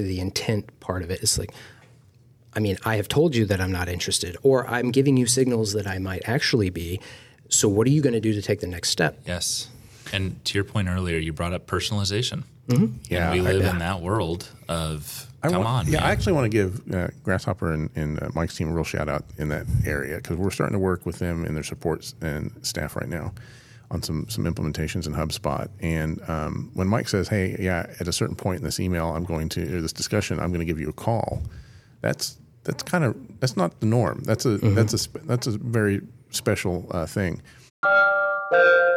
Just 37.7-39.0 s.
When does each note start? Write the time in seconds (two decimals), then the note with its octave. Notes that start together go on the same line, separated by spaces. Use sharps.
37.83 D5 G5 D6 F6
38.51 A#4 C5 F5 F6 G6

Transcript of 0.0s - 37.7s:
The intent part of it is like, I mean, I have told you that I'm not interested, or I'm giving you signals that I might actually be. So, what are you going to do to take the next step? Yes. And to your point earlier, you brought up personalization. Yeah, and we live in that world of I come want- on. Yeah, man. I actually want to give uh, Grasshopper and, and uh, Mike's team a real shout out in that area because we're starting to work with them and their support and staff right now on some some implementations in HubSpot. And um, when Mike says, "Hey, yeah, at a certain point in this email, I'm going to or this discussion, I'm going to give you a call," that's that's kind of that's not the norm. That's a Mm-hmm. that's a that's a very special uh, thing.